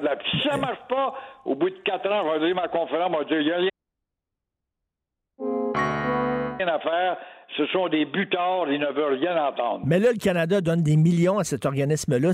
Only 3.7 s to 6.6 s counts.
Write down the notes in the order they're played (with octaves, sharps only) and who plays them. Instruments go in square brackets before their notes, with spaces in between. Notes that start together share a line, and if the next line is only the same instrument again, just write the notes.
[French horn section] A#3 C4 G#4
[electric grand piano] D2 C#6 A#6 [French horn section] B2
[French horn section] B3